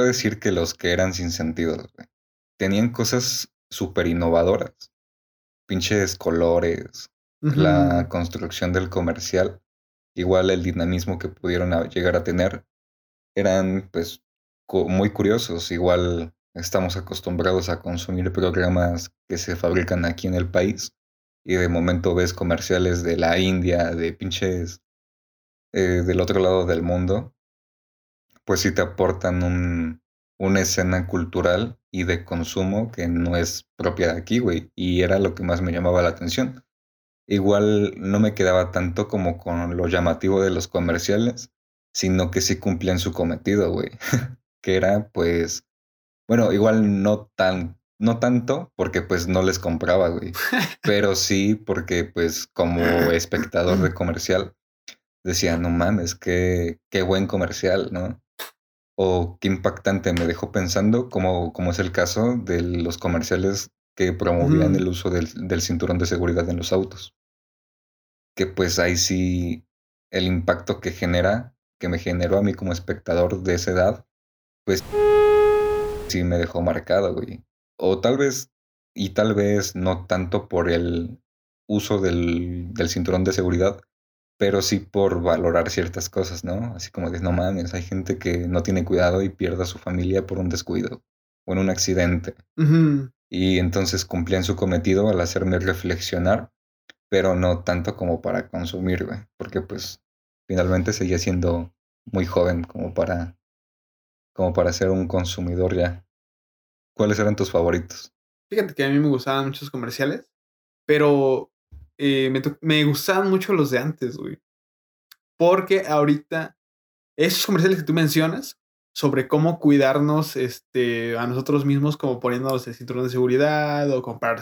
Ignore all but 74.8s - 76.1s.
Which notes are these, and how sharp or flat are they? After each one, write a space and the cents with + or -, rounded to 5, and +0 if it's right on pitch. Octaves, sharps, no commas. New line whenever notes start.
G#4 +15